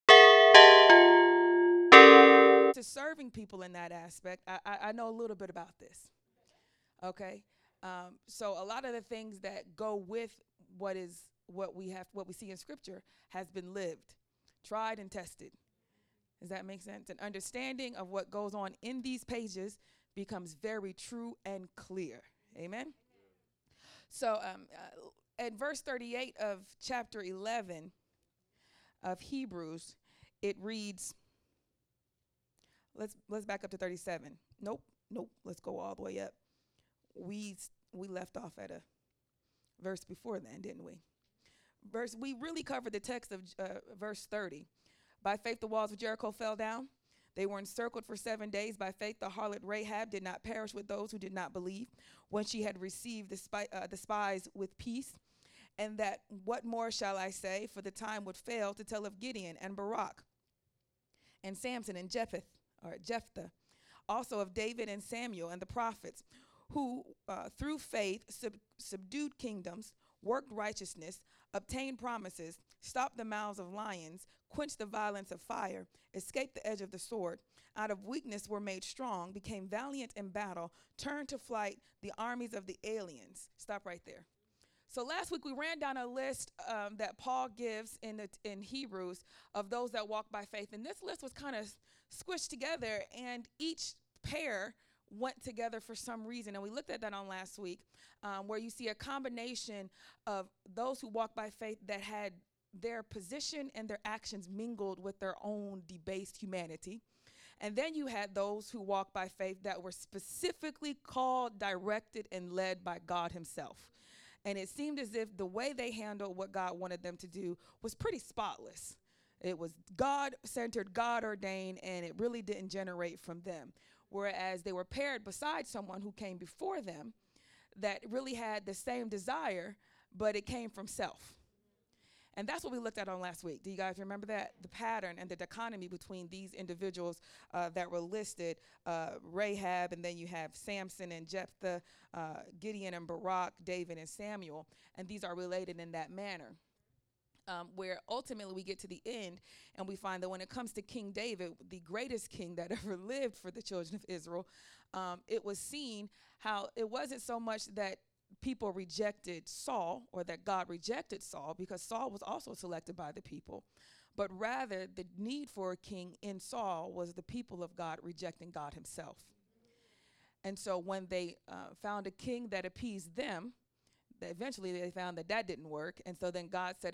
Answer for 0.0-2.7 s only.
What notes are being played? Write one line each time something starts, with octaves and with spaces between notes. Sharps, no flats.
G#4 A#4 E5 F#5
G4 D#5 E5 F#5 A5
F4
C#4 G4 A4 A#4 D5 F#5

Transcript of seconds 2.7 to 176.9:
to serving people in that aspect, I, I, I know a little bit about this. Okay. Um, so a lot of the things that go with what is what we have what we see in scripture has been lived tried and tested does that make sense an understanding of what goes on in these pages becomes very true and clear Amen. So, um, uh, at verse 38 of chapter 11, of Hebrews, it reads, let's let's back up to 37. Nope, nope, let's go all the way up. We we left off at a verse before then, didn't we? Verse we really covered the text of uh, verse 30. By faith the walls of Jericho fell down. They were encircled for seven days. By faith, the harlot Rahab did not perish with those who did not believe when she had received the, spy, uh, the spies with peace and that what more shall I say? For the time would fail to tell of Gideon and Barak and Samson and Jephthah, or Jephthah, also of David and Samuel and the prophets, who uh, through faith sub- subdued kingdoms, worked righteousness, obtained promises, stopped the mouths of lions, quenched the violence of fire, escaped the edge of the sword, out of weakness were made strong, became valiant in battle, turned to flight the armies of the aliens. Stop right there. So last week we ran down a list um, that Paul gives in the, in Hebrews of those that walk by faith, and this list was kind of squished together, and each pair went together for some reason, and we looked at that on last week, um, where you see a combination of those who walk by faith that had their position and their actions mingled with their own debased humanity. And then you had those who walk by faith that were specifically called, directed, and led by God Himself. And it seemed as if the way they handled what God wanted them to do was pretty spotless. It was God centered, God ordained, and it really didn't generate from them. Whereas they were paired beside someone who came before them that really had the same desire, but it came from self. And that's what we looked at on last week. Do you guys remember that? The pattern and the dichotomy between these individuals uh, that were listed uh, Rahab, and then you have Samson and Jephthah, uh, Gideon and Barak, David and Samuel. And these are related in that manner. Um, where ultimately we get to the end and we find that when it comes to King David, the greatest king that ever lived for the children of Israel, um, it was seen how it wasn't so much that people rejected Saul or that God rejected Saul because Saul was also selected by the people. But rather, the need for a king in Saul was the people of God rejecting God himself. And so when they uh, found a king that appeased them, eventually they found that that didn't work. And so then God set